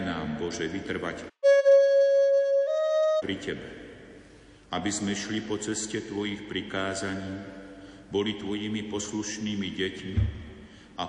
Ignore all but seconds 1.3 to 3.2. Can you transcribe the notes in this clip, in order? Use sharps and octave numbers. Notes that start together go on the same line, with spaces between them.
C#5
C#5
D#5